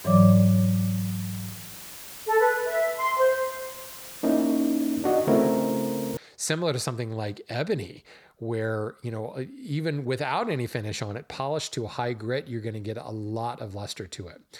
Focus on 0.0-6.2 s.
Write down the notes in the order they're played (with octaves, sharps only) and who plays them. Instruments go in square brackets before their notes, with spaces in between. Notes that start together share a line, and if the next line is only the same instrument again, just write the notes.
[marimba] G#2 E3 F#3 C#5 D5 D6
[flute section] A4
B4
E5
C6
C5
[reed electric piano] A#3 C#4 D#4 E4
D4 F#4 D#5
C#3 A3 C4 E4 A#4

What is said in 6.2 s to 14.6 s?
similar to something like ebony where you know even without any finish on it polished to a high grit you're going to get a lot of luster to it